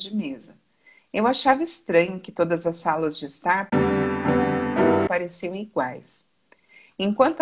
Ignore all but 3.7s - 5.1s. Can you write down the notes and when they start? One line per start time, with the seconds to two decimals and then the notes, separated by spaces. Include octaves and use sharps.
3.72 F2 D3 G3 B3
4.24 F2 D3 G3 B3
4.76 G2 D#3 G3 B3 E4